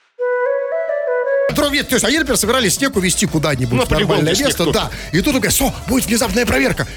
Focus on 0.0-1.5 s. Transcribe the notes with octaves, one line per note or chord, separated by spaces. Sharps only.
B4
C#5
E5
D5
B4
C#5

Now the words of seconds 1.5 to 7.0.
Да, дрогнет. То есть они, например, собирались снег увезти куда-нибудь Ну, в нормальное полигон, где место. Да. И тут говорят, все, будет внезапная проверка.